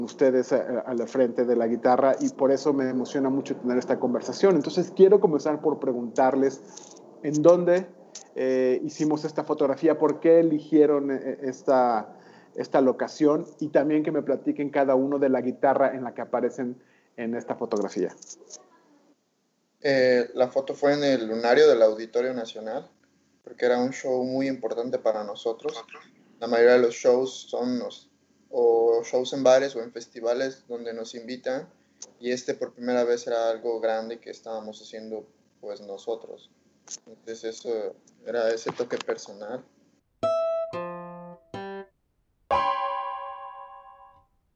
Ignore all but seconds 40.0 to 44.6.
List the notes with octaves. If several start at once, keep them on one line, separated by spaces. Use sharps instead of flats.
E5
F3
G3
C#5 G5 B5 C6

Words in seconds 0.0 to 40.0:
ustedes a, a, la frente de la guitarra y por eso me emociona mucho tener esta conversación. Entonces quiero comenzar por preguntarles en dónde eh, hicimos esta fotografía, por qué eligieron eh, esta, esta locación y también que me platiquen cada uno de la guitarra en la que aparecen en esta fotografía. Eh, la foto fue en el lunario del Auditorio Nacional, porque era un show muy importante para nosotros. La mayoría de los shows son o shows en bares o en festivales donde nos invitan y este por primera vez era algo grande que estábamos haciendo pues nosotros. Entonces eso era ese toque personal.